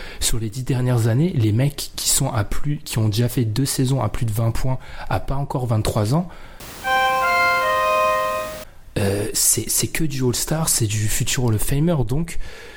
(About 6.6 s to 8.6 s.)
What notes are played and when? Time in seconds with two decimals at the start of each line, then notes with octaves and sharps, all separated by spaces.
6.85 C5 G5
7.24 F5
7.63 D#5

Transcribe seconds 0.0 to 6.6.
sur les dix dernières années, les mecs qui sont à plus, qui ont déjà fait deux saisons à plus de 20 points, à pas encore 23 ans,